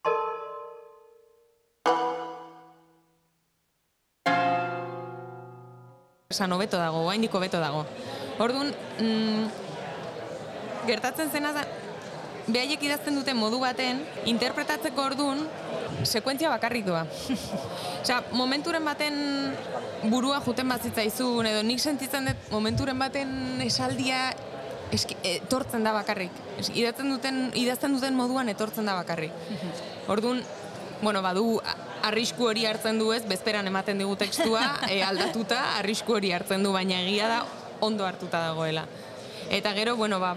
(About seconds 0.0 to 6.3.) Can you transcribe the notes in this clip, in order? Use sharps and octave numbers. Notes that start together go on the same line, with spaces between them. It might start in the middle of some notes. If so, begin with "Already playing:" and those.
A4 A#4 D5 D#5 A5 C6
E3 B4 F#5
B2 F3 C#4 C5 F5